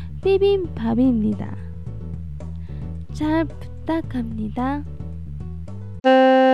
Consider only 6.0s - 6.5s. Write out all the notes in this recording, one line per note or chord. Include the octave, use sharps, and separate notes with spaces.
C4